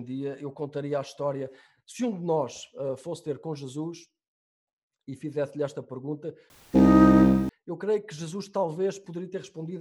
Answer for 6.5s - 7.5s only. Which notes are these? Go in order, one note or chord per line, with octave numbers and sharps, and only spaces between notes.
C2 D#4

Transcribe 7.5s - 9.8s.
eu creio que Jesus talvez poderia ter respondido